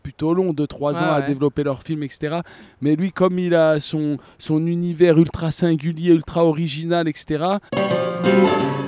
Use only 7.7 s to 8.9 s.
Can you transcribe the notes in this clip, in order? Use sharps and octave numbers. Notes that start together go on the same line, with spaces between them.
G3 C#5
F3
B2 G3 C4 F4
G2 E4 A4 A5
C#3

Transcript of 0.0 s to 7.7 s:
plutôt long, de trois Ouais, ans à développer leur film, etc. Mais lui, comme il a son, son univers ultra singulier, ultra original, etc.,